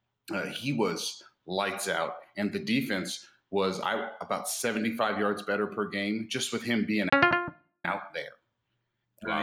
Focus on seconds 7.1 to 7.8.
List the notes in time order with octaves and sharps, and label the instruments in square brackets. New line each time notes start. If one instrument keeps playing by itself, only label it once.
[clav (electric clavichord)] C#4
F4
F4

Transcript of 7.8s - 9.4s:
out there. Wow.